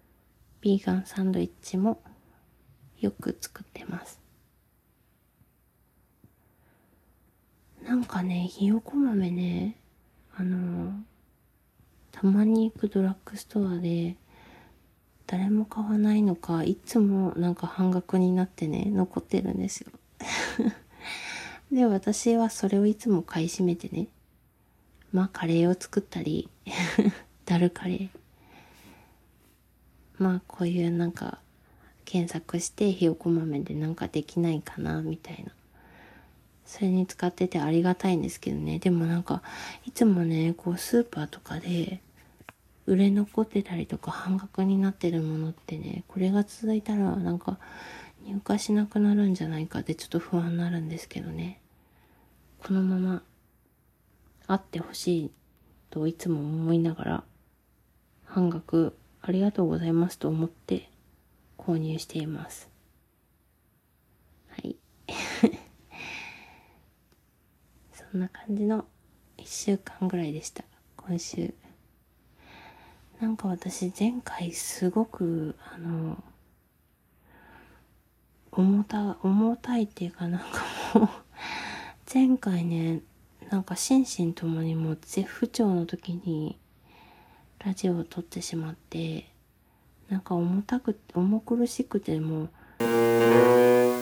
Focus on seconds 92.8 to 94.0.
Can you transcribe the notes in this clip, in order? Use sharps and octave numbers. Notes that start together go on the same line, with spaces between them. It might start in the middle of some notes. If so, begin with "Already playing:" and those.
Already playing: A#2
A#2
B2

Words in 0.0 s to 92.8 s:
ビーガンサンドイッチもよく作ってます。なんかね、ひよこ豆ね、あの、たまに行くドラッグストアで、誰も買わないのか、いつもなんか半額になってね、残ってるんですよ。で、私はそれをいつも買い占めてね。まあ、カレーを作ったり、ダルカレー。まあ、こういうなんか、検索してひよこ豆でなんかできないかな、みたいな。それに使っててありがたいんですけどね。でもなんか、いつもね、こうスーパーとかで、売れ残ってたりとか半額になってるものってね、これが続いたらなんか入荷しなくなるんじゃないかってちょっと不安になるんですけどね。このままあってほしいといつも思いながら半額ありがとうございますと思って購入しています。はい。そんな感じの一週間ぐらいでした。今週。なんか私前回すごく、あの、重た、重たいっていうかなんかもう前回ね、なんか心身ともにもう絶不調の時にラジオを撮ってしまって、なんか重たく、重苦しくてもう